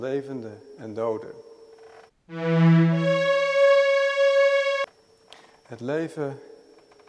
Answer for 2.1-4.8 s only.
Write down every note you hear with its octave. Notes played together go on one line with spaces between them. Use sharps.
E3
C#5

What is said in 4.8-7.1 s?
Het leven